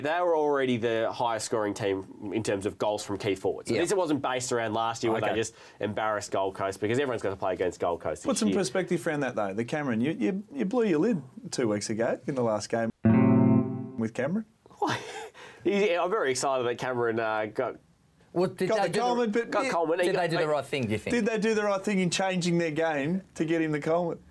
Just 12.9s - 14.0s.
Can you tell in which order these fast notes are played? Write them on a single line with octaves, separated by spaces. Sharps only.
A2 F#3 C3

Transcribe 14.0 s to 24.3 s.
with Cameron. He- I'm very excited that Cameron uh, got Well, did Got they the do Coleman, the, but got yeah, Coleman. Did got- they do the right thing? Do you think? Did they do the right thing in changing their game to get him the Coleman?